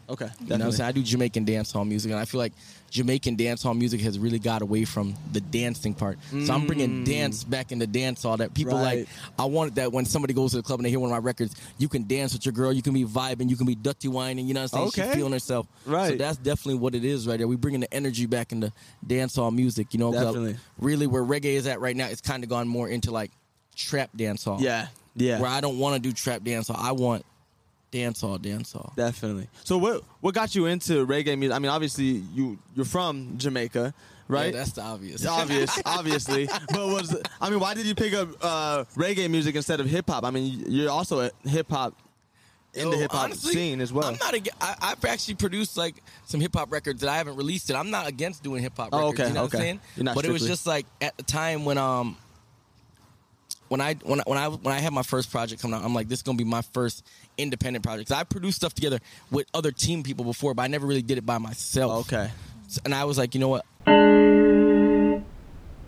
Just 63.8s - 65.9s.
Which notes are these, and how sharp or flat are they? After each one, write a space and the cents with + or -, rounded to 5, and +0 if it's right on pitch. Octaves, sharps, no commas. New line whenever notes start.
G#3 +0 D4 +0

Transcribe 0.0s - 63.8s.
okay, You know what I'm saying? I do Jamaican dance hall music, and I feel like Jamaican dance hall music has really got away from the dancing part. So I'm bringing dance back into dance hall that people Mm. Right. like. I want that when somebody goes to the club and they hear one of my records, you can dance with your girl, you can be vibing, you can be dutty whining, you know what I'm saying? Okay. She's feeling herself. Right. So that's definitely what it is right there. We bringing the energy back into dance hall music, you know? Definitely. Really, where reggae is at right now, it's kind of gone more into like trap dance hall. yeah, yeah, Where I don't want to do trap dance hall. I want dance hall, definitely. So what what got you into reggae music? I mean, obviously you you're from Jamaica, right? Yeah, that's the obvious. obvious, obviously. But was I mean, why did you pick up uh, reggae music instead of hip hop? I mean, you're also a hip hop in the hip hop scene as well. I'm not. ag- I, I've actually produced like some hip hop records that I haven't released. It. I'm not against doing hip hop Oh, records. okay, you know okay. what I'm saying? But it was just like at the time when um when I when I, when I when I had my first project coming out, I'm like, this is gonna be my first independent project. I produced stuff together with other team people before, but I never really did it by myself. okay. and I was like, you know what?